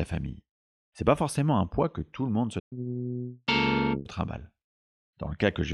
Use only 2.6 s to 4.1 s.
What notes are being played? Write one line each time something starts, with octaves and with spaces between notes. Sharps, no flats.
B2
C#2 A#3 A4 A#4